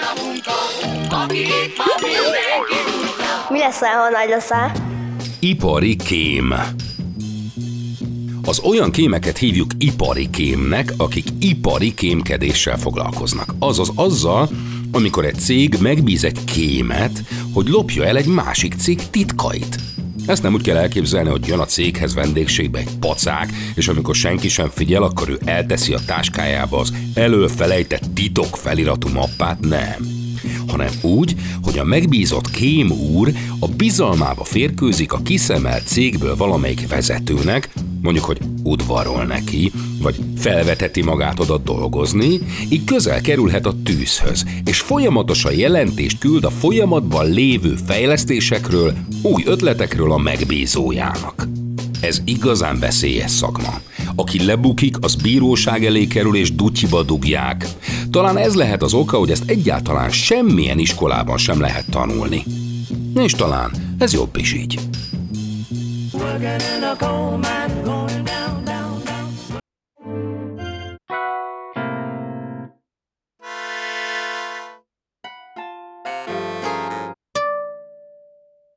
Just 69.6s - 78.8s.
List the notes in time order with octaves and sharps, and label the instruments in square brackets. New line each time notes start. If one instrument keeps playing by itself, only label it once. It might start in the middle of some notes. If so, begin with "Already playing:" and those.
[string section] G#2 A3 C4 D4
F2 F4 F5 G6
[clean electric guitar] F#4 B4 E5 F#5
A2 C3 A#3 E4
[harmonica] A3 F4 B4
[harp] F#5 [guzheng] B5
[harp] F4 A5
[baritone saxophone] C3 [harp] F5 F#5
[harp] G2 F3 F4 [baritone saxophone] A3
[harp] C#4 [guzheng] G#4 A#4 C5
[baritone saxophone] A2
[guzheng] D5